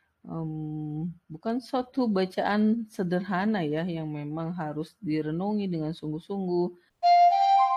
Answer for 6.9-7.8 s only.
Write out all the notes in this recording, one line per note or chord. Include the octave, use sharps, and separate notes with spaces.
F5
G5
C6